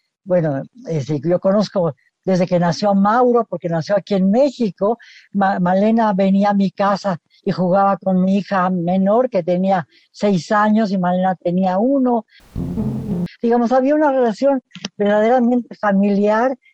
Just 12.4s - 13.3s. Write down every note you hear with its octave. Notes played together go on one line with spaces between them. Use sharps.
F#1 F2
C3 G#3 A3
F3 G#3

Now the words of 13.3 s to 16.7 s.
Digamos, había una relación verdaderamente familiar